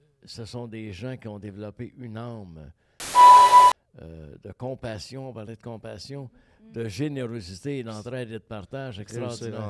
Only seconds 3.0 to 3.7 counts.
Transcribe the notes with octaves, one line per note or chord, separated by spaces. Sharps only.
B5